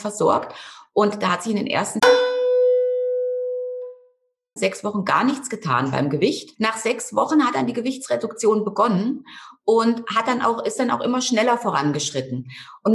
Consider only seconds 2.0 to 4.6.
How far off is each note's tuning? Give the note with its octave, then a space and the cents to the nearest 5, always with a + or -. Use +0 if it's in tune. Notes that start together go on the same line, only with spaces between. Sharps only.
B4 +20